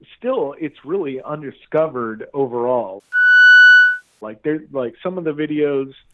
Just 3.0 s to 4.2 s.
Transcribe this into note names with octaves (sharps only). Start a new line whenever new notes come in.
F#6